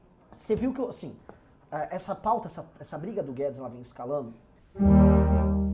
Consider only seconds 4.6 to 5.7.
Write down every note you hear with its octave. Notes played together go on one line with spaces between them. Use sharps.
D#2 G3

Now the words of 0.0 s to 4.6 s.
Você viu que eu, assim, essa pauta, essa, essa briga do Guedes, ela vem escalando.